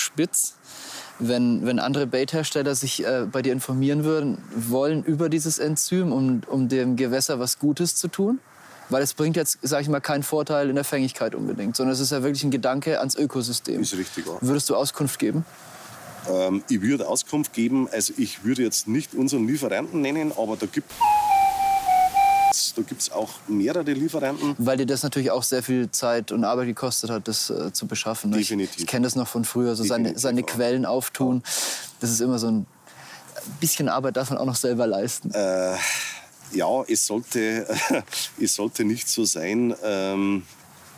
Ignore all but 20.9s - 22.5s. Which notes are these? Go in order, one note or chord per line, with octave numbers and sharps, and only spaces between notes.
A#5
G#5
G5
G5
F#5
G5